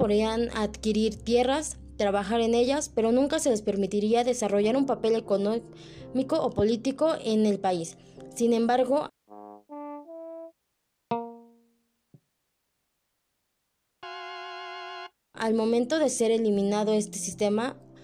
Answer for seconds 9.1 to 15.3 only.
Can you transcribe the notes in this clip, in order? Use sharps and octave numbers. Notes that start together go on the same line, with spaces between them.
G#2
D4
E4
A#3
F#4 F5 G#5 C6